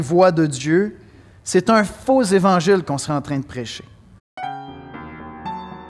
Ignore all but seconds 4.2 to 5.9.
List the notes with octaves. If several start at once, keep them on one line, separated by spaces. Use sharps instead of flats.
F#5
C#3 G5
E1
D#2
D#2
F#3 A5
F#3